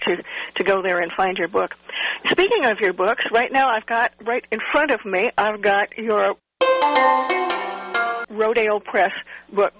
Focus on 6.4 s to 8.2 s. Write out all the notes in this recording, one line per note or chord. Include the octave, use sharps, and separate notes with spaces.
C5
D4
C4
F#4
G3
A#3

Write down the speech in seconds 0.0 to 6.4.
to to go there and find your book. Speaking of your books, right now I've got right in front of me, I've got your